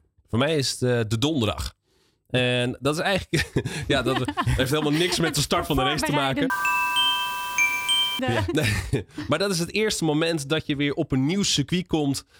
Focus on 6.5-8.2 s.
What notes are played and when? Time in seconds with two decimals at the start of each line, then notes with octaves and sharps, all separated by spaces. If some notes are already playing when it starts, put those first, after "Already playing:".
Already playing: B5 D6 G6
6.65 E7
6.96 G7
7.58 D7
7.89 G7